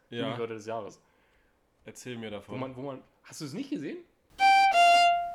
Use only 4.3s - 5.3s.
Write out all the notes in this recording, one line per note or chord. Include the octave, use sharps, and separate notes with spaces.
G5
F5